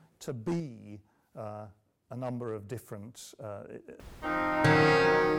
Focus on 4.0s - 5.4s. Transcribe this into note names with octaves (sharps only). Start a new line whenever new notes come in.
F3 C4 D#4
D#3 F#3 C#4